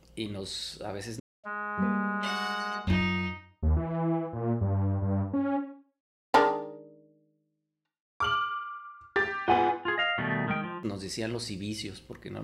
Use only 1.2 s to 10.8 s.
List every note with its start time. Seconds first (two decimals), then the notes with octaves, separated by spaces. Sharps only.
1.45 G#3
1.77 G3 A#3 B4
2.21 F#4 F#5
2.87 F#2 D#4 F4
3.63 D#2
3.77 E3
4.33 A#2
4.61 G2
5.02 G2
5.33 C#4
6.34 D#3 G#3 D4
8.20 D6 F6 F#7
9.16 G4 A6
9.48 G#2 B3 F4 F#5 G#5
9.85 F4 G#4
9.98 D#5 F5
10.18 B2 D#3 G3 A3
10.48 D#3 G#3 G5
10.64 F3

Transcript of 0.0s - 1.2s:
y nos, a veces